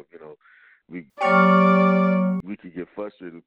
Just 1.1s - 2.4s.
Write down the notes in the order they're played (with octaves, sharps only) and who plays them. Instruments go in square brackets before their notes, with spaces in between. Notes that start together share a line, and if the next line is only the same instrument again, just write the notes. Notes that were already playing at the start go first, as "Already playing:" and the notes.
[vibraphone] F#3 A#3 C#5 [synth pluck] G4 C#6 F6 [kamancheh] D5